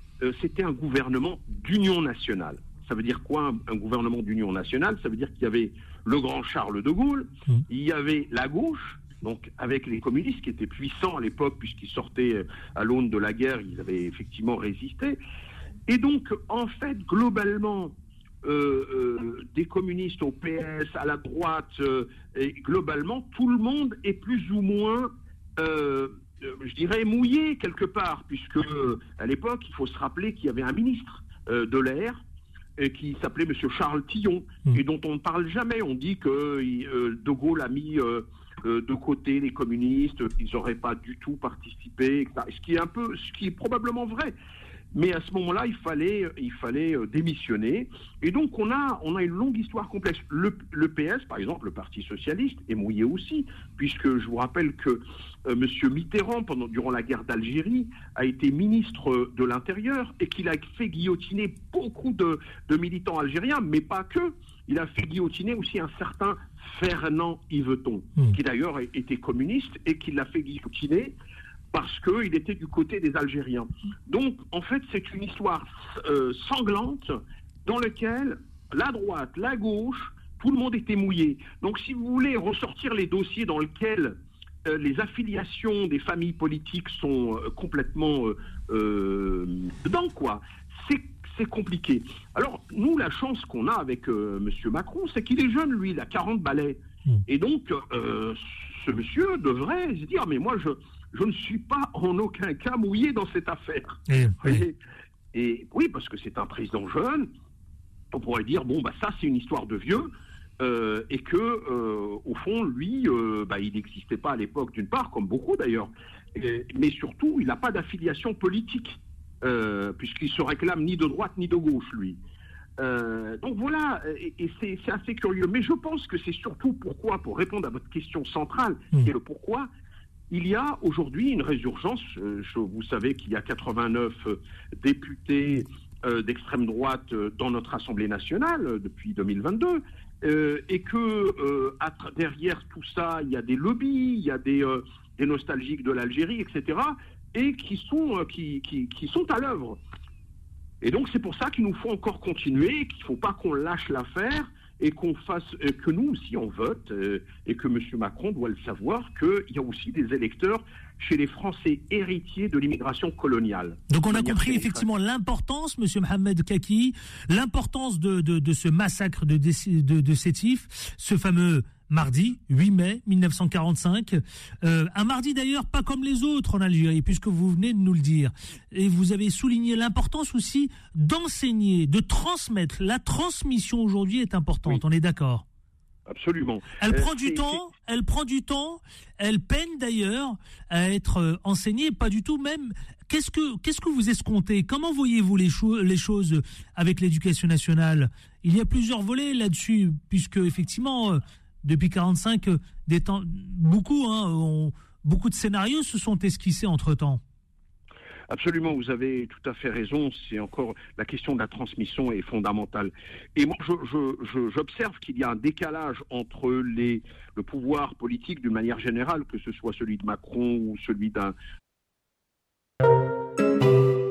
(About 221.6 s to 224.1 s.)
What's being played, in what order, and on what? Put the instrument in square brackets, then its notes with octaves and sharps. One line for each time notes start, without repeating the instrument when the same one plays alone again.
[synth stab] C3 A#4
G#3 C#4 E6
[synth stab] C3 B4 [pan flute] G4